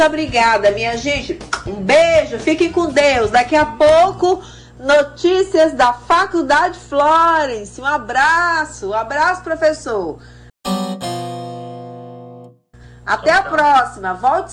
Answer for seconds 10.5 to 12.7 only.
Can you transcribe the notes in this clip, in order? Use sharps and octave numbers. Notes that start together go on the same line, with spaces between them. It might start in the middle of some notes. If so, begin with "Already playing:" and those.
F#3 G3 B3 D4
B2 F3 F4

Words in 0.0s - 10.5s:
obrigada, minha gente. Um beijo, fiquem com Deus. Daqui a pouco, notícias da Faculdade Florence. Um abraço, um abraço, professor.